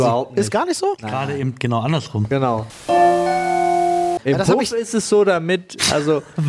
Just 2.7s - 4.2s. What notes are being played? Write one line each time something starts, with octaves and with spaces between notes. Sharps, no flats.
F3 D5
F#5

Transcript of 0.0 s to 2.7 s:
überhaupt nicht. Ist gar nicht so? Gerade eben genau andersrum. Genau.